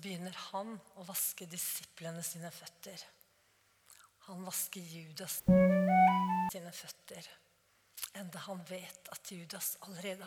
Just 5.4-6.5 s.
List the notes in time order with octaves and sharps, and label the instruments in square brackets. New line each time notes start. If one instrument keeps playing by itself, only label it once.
[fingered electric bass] F#3 [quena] C#5
[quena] D5
F#5
B5
A5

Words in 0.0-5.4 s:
begynner han å vaske disiplene sine føtter. Han vasker Judas